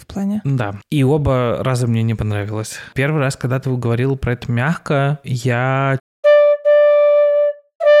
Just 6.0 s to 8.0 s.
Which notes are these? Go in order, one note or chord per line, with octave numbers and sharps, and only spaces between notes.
D5
D5
E5
D5